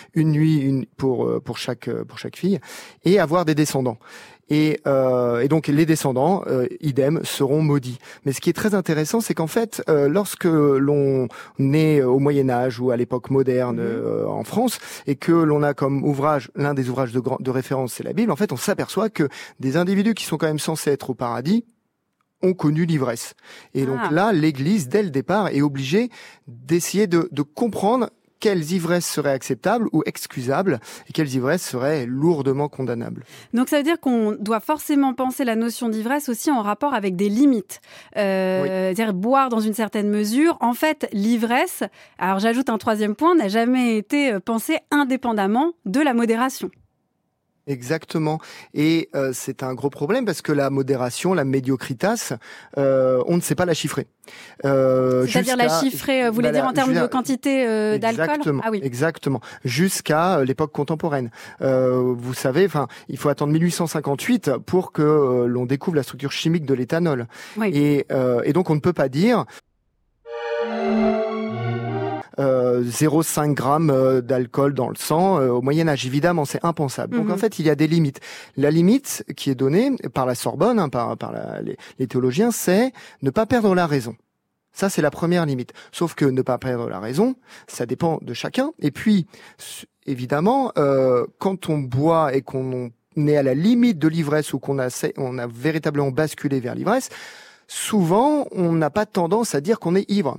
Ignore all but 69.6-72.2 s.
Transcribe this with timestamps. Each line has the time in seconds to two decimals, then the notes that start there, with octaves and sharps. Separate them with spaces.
70.23 A#4 D5 G#5 F#6
70.59 A3 G4 E5 F5 E6 C7
71.09 C#6
71.44 A#2 F#4 F5 F#5
71.82 D#4 G4 F5 G5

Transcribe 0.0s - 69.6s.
une nuit pour pour chaque pour chaque fille, et avoir des descendants. Et, euh, et, donc les descendants, euh, idem, seront maudits. Mais ce qui est très intéressant, c'est qu'en fait, euh, lorsque l'on est au Moyen Âge ou à l'époque moderne mhm. en France, et que l'on a comme ouvrage, l'un des ouvrages de, de référence, c'est la Bible, en fait, on s'aperçoit que des individus qui sont quand même censés être au paradis, ont connu l'ivresse. Et donc ah. là, l'Église, dès le départ, est obligée d'essayer de, de comprendre quelles ivresses seraient acceptables ou excusables et quelles ivresses seraient lourdement condamnables. Donc ça veut dire qu'on doit forcément penser la notion d'ivresse aussi en rapport avec des limites. Euh, C'est-à-dire boire dans une certaine mesure. En fait, l'ivresse, alors j'ajoute un troisième point, n'a jamais été pensée indépendamment de la modération. Exactement. Et euh, c'est un gros problème parce que la modération, la médiocritas, euh, on ne sait pas la chiffrer. Euh, C'est-à-dire la chiffrer, vous voulez dire en termes de quantité euh, d'alcool? Ah oui. Exactement. Jusqu'à l'époque contemporaine. vous savez, enfin, il faut attendre 1858 pour que l'on découvre la structure chimique de l'éthanol. Oui. Et, et, donc on ne peut pas dire